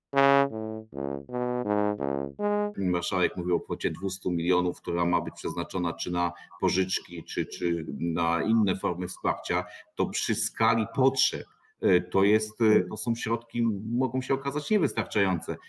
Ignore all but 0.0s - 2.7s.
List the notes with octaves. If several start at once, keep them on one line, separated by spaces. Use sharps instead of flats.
C#3
A2
C#2
B2
G#2
C#2
G#3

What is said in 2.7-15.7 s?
marszałek mówił o kwocie 200 milionów, która ma być przeznaczona czy na pożyczki, czy, czy na inne formy wsparcia, to przy skali potrzeb e, to jest, e, to są środki, mogą się okazać niewystarczające.